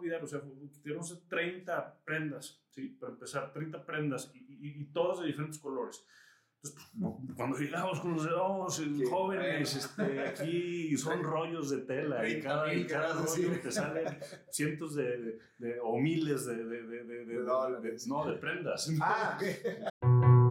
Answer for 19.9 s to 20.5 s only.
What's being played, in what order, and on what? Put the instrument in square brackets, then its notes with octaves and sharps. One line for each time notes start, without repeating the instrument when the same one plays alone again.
[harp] B2
B2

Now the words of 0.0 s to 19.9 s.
a olvidar, o sea, queremos hacer 30 prendas, ¿sí? Para empezar, 30 prendas y, y, y todas de diferentes colores. Entonces, pues, cuando llegamos con los de, oh, jóvenes, este, aquí son rollos de tela y cada, y cada rollo te salen cientos de, de, o miles de, de, dólares. no, de prendas. Ah,